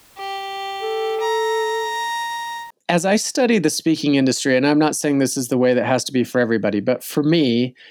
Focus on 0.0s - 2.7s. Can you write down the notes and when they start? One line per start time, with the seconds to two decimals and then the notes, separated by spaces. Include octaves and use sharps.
0.18 G4
0.82 A4
1.20 A#5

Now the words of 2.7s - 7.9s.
As I study the speaking industry, and I'm not saying this is the way that has to be for everybody, but for me,